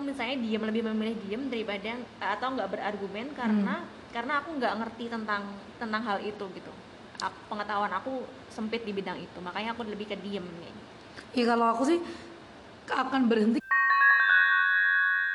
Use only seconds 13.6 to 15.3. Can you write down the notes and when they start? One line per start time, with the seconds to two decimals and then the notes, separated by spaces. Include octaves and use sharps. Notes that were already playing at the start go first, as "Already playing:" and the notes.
Already playing: G6
13.71 C#6 A#6
13.90 C#6 A6
14.01 G#6
14.10 C#6 A6
14.20 G6
14.29 F#6 G#6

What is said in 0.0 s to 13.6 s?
misalnya diam lebih memilih diam daripada atau nggak berargumen karena Hmm. karena aku nggak ngerti tentang tentang hal itu gitu pengetahuan aku sempit di bidang itu. Makanya aku lebih ke diem nih Iya kalau aku sih akan berhenti